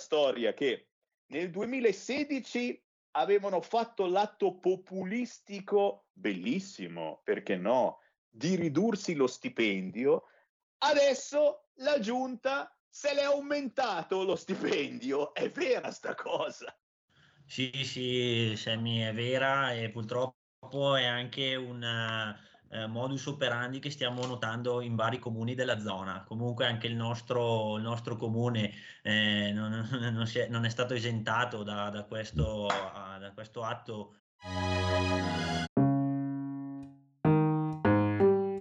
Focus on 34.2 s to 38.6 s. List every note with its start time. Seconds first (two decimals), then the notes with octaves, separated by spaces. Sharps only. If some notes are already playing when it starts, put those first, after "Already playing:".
34.38 F#2 D#5 G#5 B5
35.15 E2 F5 F#6 G#6
35.77 C#3
37.25 D#3
37.85 G#2
38.20 G3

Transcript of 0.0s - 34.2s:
storia che nel 2016 avevano fatto l'atto populistico, bellissimo, perché no, di ridursi lo stipendio, adesso la giunta se l'è aumentato lo stipendio, è vera sta cosa. Sì, sì, Sammy, è vera e purtroppo è anche un uh, modus operandi che stiamo notando in vari comuni della zona. Comunque anche il nostro, il nostro comune eh, non, non, è, non, è, stato esentato da, da, questo, da, questo, atto